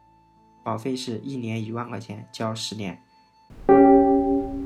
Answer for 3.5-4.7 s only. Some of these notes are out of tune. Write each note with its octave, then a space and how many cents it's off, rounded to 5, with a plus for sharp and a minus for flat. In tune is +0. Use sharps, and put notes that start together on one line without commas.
C#4 +0 G4 +0